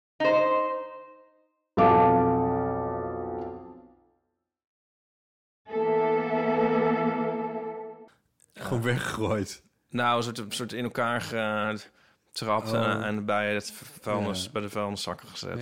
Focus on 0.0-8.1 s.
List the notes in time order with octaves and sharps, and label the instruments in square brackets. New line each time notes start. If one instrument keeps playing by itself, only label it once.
[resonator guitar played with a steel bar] D#4 C5
[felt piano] B1 F2 A4 F5 A5 D6
[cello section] E3 A#3 B3 A4 E5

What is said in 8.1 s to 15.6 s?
Gewoon weggegooid. nou, een soort, een soort in elkaar getrapt Oh. en, en bij, het vuilnis, Ja. bij de vuilniszakken gezet.